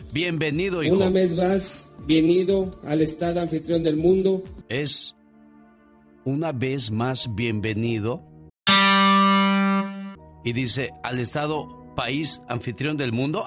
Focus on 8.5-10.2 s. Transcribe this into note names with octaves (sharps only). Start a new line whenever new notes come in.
G3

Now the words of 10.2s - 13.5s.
y dice al estado país anfitrión del mundo.